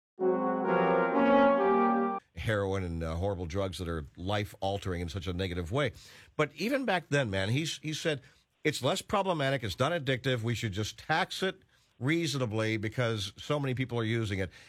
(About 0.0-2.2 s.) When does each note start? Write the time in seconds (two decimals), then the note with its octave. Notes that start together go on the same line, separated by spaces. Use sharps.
0.19 F#3 G#3 C4 F#4
0.65 F3 F#3 B3 C4 G4 A#4
1.13 A#3 C4 C#4
1.59 G3 A#3 G4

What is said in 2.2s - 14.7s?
heroin and uh, horrible drugs that are life altering in such a negative way. But even back then, man, he's he said it's less problematic, it's not addictive. We should just tax it reasonably because so many people are using it.